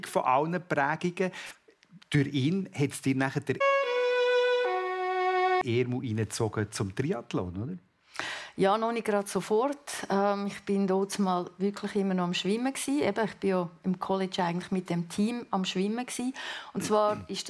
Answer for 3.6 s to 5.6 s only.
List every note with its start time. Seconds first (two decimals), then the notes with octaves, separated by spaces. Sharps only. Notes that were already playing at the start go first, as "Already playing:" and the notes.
Already playing: C#5
3.86 B4
4.69 F#4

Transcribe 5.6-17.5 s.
Ehrmu reingezogen zum Triathlon, oder? Ja, noch nicht gerade sofort. Ähm, ich bin dort mal wirklich immer noch am Schwimmen gewesen. Eben, ich bin ja im College eigentlich mit dem Team am Schwimmen gewesen. Und zwar ist